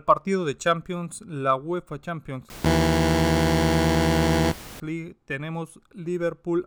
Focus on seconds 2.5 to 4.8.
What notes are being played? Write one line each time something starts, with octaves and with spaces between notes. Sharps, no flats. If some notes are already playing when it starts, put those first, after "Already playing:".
D#2 E3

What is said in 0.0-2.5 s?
partido de Champions, la UEFA Champions